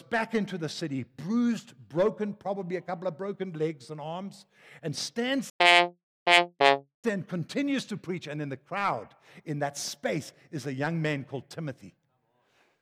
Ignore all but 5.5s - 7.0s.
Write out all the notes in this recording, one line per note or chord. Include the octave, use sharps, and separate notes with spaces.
F3
F3
C#3